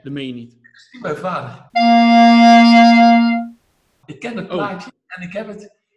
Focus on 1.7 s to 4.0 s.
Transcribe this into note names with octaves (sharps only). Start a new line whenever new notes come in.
A#3 F5